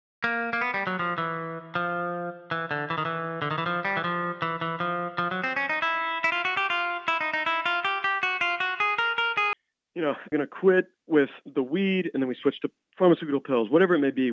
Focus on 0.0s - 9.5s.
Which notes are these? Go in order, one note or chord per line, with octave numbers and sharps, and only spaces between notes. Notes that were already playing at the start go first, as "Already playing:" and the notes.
A#3
A#3
B3
G3
F#3
F3
E3
F3
E3
D3
E3
D#3
E3
D3
D#3
E3
F3
G3
E3
F3
E3
E3
F3
F3
F#3
C4
C#4
D#4
E4
E4
F4
F#4
G4
F4
E4
D#4
D#4
E4
F4
G4
G4
F#4
F4
F#4
G#4
A#4
A#4
G#4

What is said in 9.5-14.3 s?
you know, I'm going to quit with the weed and then we switch to pharmaceutical pills, whatever it may be.